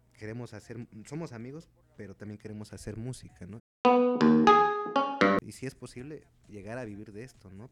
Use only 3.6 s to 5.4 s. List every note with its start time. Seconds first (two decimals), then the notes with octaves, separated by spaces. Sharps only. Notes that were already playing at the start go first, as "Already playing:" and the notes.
3.85 B3
4.21 D#2
4.47 G#4
4.96 C#4
5.21 G2